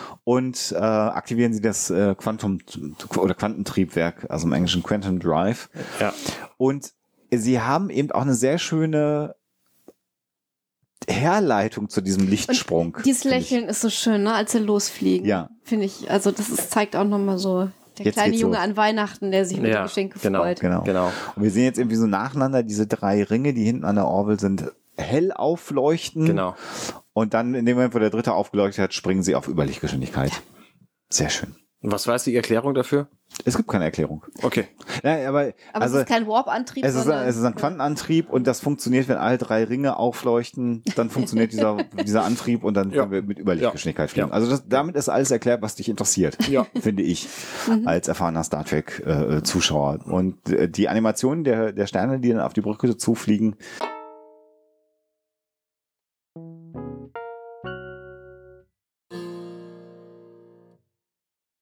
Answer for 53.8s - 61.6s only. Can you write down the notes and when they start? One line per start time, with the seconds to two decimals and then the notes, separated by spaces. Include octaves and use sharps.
53.81 D#4 A4
56.36 E3
56.74 D#2 B2 B3 C#4 G#4
57.16 A#4 F5
57.64 C2 F#4 C#5 F6 F#6
59.11 A#2 F3 G#3 A#3